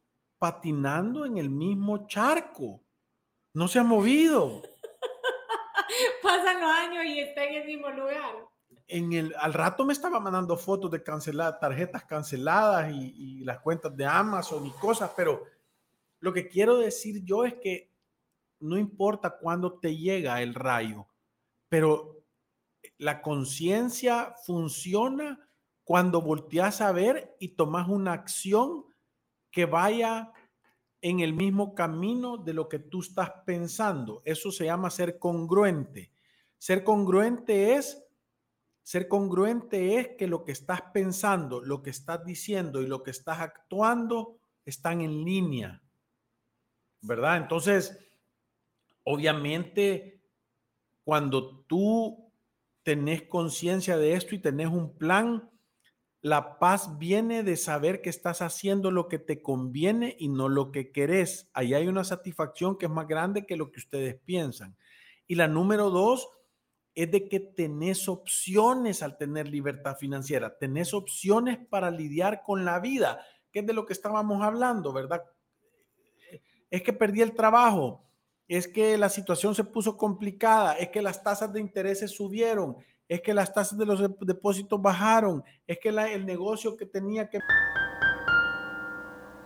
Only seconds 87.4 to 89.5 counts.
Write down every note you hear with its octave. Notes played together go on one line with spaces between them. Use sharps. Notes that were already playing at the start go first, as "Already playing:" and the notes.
Already playing: G#6
A6
G6
G6
F6